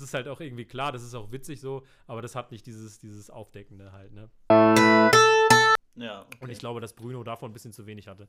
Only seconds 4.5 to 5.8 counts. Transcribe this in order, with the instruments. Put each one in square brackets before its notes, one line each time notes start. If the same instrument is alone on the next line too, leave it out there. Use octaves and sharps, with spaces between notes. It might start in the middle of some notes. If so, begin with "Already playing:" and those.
Already playing: [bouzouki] A2 A3
B4
A4
A4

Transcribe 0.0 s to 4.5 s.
ist halt auch irgendwie klar, das ist auch witzig so, aber das hat nicht dieses, dieses Aufdeckende halt, ne?